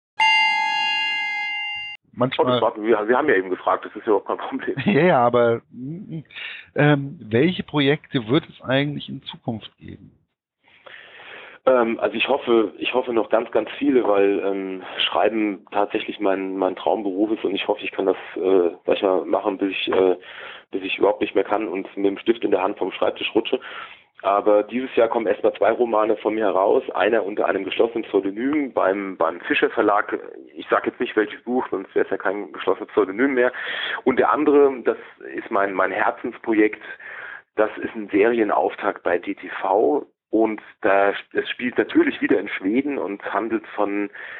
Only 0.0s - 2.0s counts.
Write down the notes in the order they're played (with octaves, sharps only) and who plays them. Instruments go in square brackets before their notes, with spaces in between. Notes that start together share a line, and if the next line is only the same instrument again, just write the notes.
[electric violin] G#5 [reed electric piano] A5 [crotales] C7 F7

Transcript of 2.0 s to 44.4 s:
manchmal. Oh, wir, wir, haben ja eben gefragt, das ist ja auch kein Problem. ja, ja, aber ähm, welche Projekte wird es eigentlich in Zukunft geben? Ähm, also ich hoffe, ich hoffe noch ganz, ganz viele, weil ähm, Schreiben tatsächlich mein, mein Traumberuf ist und ich hoffe, ich kann das, äh, sag ich mal, machen, bis ich, äh, bis ich überhaupt nicht mehr kann und mit dem Stift in der Hand vom Schreibtisch rutsche. Aber dieses Jahr kommen erstmal zwei Romane von mir heraus. Einer unter einem geschlossenen Pseudonym beim, beim Fischer Verlag. Ich sage jetzt nicht welches Buch, sonst wäre es ja kein geschlossenes Pseudonym mehr. Und der andere, das ist mein, mein Herzensprojekt. Das ist ein Serienauftakt bei DTV. Und da, es spielt natürlich wieder in Schweden und handelt von